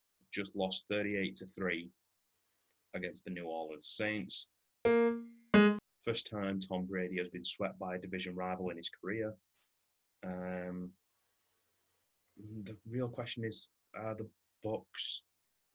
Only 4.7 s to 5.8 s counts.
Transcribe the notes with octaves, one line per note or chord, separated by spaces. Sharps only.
A#3
G#3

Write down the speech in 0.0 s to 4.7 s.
just lost 38 to 3 against the New Orleans Saints.